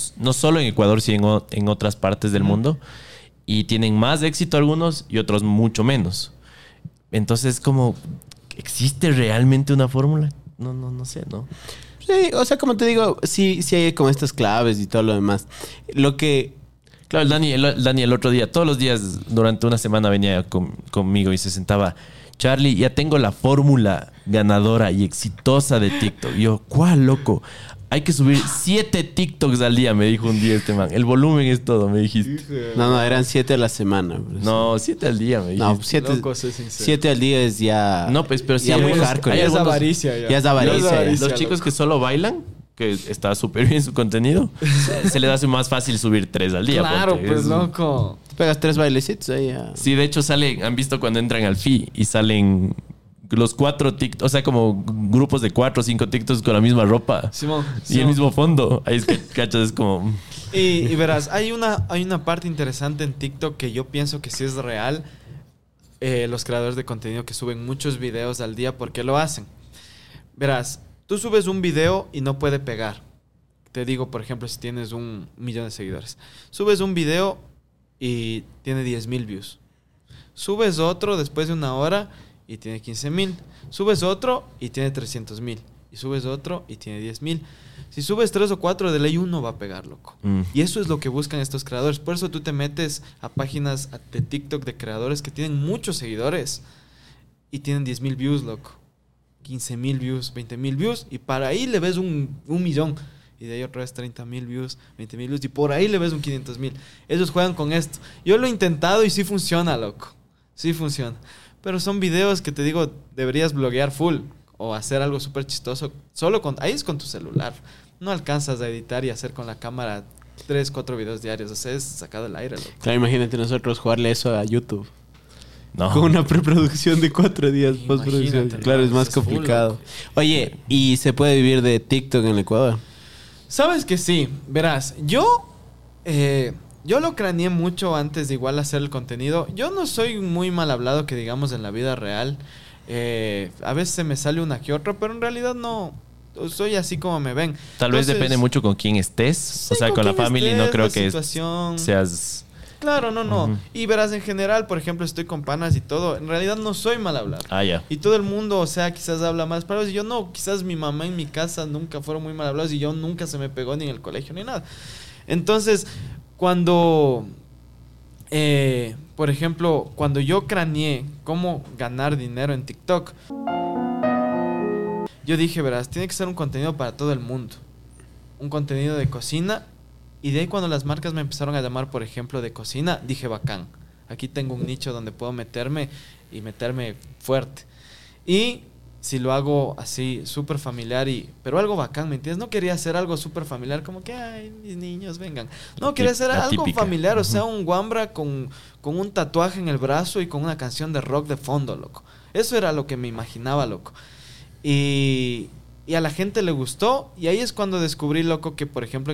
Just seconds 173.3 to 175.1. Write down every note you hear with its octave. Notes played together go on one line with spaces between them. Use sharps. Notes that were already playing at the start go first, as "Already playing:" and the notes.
Already playing: A#3 C#4
F3 F5
B3
B3 D#5
F3
G#3
F3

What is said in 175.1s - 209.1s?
yo dije, verás, tiene que ser un contenido para todo el mundo. Un contenido de cocina. Y de ahí cuando las marcas me empezaron a llamar, por ejemplo, de cocina, dije, bacán. Aquí tengo un nicho donde puedo meterme y meterme fuerte. Y si lo hago así, súper familiar, y pero algo bacán, ¿me entiendes? No quería hacer algo súper familiar, como que, ay, mis niños, vengan. No, quería hacer algo familiar, o sea, un guambra con, con un tatuaje en el brazo y con una canción de rock de fondo, loco. Eso era lo que me imaginaba, loco. Y, y a la gente le gustó, y ahí es cuando descubrí, loco, que por ejemplo